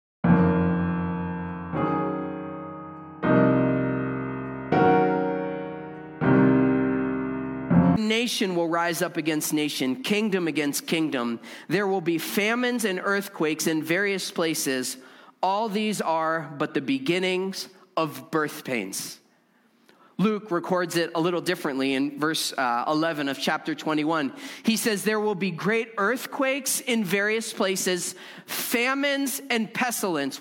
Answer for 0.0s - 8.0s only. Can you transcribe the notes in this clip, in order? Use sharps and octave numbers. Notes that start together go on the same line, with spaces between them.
F#1 F2 D#3 A#3
D#3 F#3 C#4 G#4
C2 C3 F3 A#3 D#4
D#3 F#3 C#4 F#4 A#4
C2 C3 D#3
F2 C#3 F#3 C4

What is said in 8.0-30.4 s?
nation will rise up against nation, kingdom against kingdom. There will be famines and earthquakes in various places. All these are but the beginnings of birth pains. Luke records it a little differently in verse uh, 11 of chapter 21. He says, There will be great earthquakes in various places, famines and pestilence.